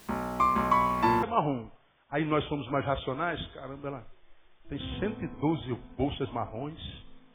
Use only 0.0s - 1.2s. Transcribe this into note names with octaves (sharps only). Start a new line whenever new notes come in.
B1
C6 D6
B1
B5 C#6
A#2 A5 B5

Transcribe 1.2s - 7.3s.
é marrom. Aí nós somos mais racionais, caramba, ela tem 112 bolsas marrons,